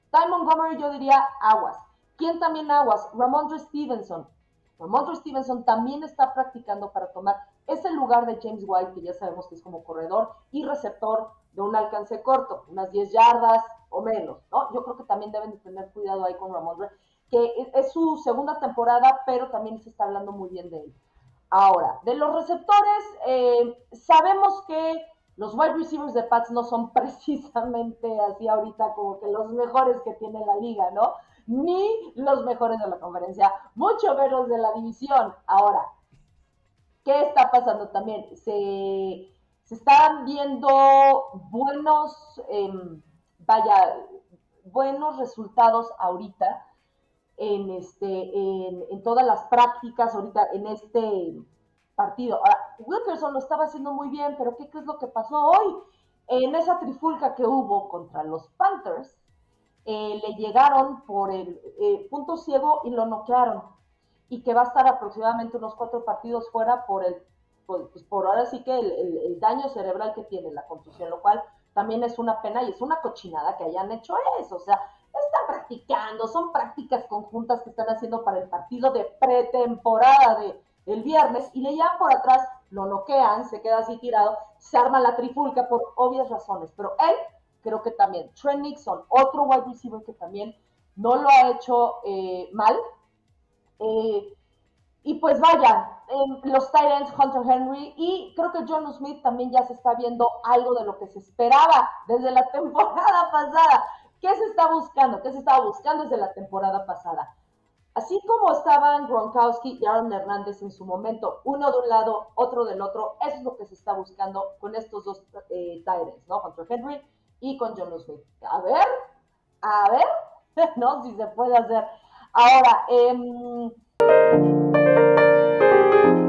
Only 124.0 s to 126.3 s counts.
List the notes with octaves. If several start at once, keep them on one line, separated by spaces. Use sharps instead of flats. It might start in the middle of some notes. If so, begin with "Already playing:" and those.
Already playing: D#3 G#4 A#4 D5
C5 D#5
D3 F3 A#3
D5
C5
A#4 D5
A#4 D5
G#4 C5
G4
G#4
G#4
F3 C4 D#4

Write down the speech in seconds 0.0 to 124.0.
Ty Montgomery yo diría aguas. ¿Quién también aguas? Ramondre Stevenson. Ramondre Stevenson también está practicando para tomar ese lugar de James White, que ya sabemos que es como corredor y receptor de un alcance corto, unas 10 yardas o menos, ¿no? Yo creo que también deben de tener cuidado ahí con Ramondre, que es su segunda temporada, pero también se está hablando muy bien de él. Ahora, de los receptores, eh, sabemos que los wide receivers de Pats no son precisamente así ahorita como que los mejores que tiene la liga, ¿no? Ni los mejores de la conferencia, mucho menos de la división. Ahora, ¿qué está pasando también? Se se están viendo buenos, em, vaya, buenos resultados ahorita en, este, en, todas las prácticas ahorita en este partido. Ahora, Wilkerson lo estaba haciendo muy bien, pero ¿qué, es lo que pasó hoy? En esa trifulca que hubo contra los Panthers, eh, le llegaron por el eh, punto ciego y lo noquearon. Y que va a estar aproximadamente unos cuatro partidos fuera por el pues, pues, por ahora sí que el, daño cerebral que tiene la contusión, lo cual también es una pena y es una cochinada que hayan hecho eso. O sea, practicando, son prácticas conjuntas que están haciendo para el partido de pretemporada de el viernes y le llevan por atrás, lo noquean, se queda así tirado, se arma la trifulca por obvias razones, pero él creo que también, Trent Nixon, otro wide receiver que también no lo ha hecho eh, mal, eh, y pues vaya, los Titans, Hunter Henry y creo que John Smith también ya se está viendo algo de lo que se esperaba desde la temporada pasada. ¿Qué se está buscando? ¿Qué se estaba buscando desde la temporada pasada? Así como estaban Gronkowski y Aaron Hernández en su momento, uno de un lado, otro del otro, eso es lo que se está buscando con estos dos eh, ¿no? Hunter Henry y con John Smith. A ver, a ver, ¿no? Si se puede hacer. Ahora, eh,